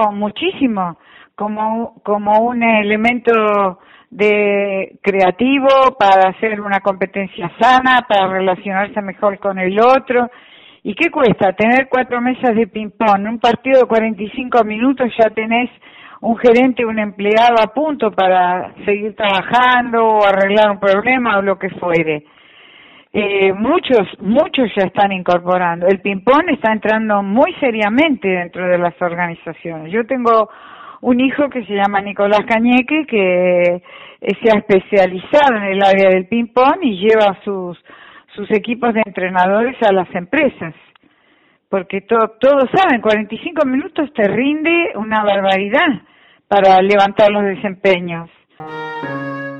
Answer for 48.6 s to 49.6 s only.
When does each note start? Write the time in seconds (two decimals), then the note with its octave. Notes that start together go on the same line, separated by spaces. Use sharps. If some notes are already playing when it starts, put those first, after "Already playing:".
Already playing: D#3
48.68 A#4
49.02 C#3 C#5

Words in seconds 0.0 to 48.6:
muchísimo como, como un elemento de creativo para hacer una competencia sana, para relacionarse mejor con el otro. ¿Y qué cuesta? Tener cuatro mesas de ping-pong. Un partido de 45 minutos ya tenés un gerente, un empleado a punto para seguir trabajando o arreglar un problema o lo que fuere. Eh, muchos, muchos ya están incorporando. El ping-pong está entrando muy seriamente dentro de las organizaciones. Yo tengo un hijo que se llama Nicolás Cañeque, que se ha especializado en el área del ping-pong y lleva sus, sus equipos de entrenadores a las empresas. Porque todos saben, 45 minutos te rinde una barbaridad para levantar los desempeños.